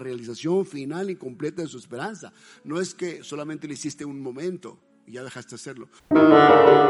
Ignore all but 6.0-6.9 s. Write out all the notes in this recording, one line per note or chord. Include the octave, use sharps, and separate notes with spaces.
D#4
D#3 E4
D3 A4
C#3 A#4
D3 G#4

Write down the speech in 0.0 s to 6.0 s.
realización final y completa de su esperanza. No es que solamente lo hiciste un momento y ya dejaste de hacerlo.